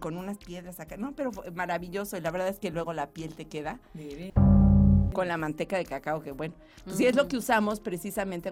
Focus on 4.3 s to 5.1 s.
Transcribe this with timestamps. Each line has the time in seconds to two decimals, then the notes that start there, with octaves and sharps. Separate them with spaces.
4.36 G#1 F2 C#3 G3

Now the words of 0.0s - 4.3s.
con unas piedras acá. No, pero fue maravilloso y la verdad es que luego la piel te queda Divino.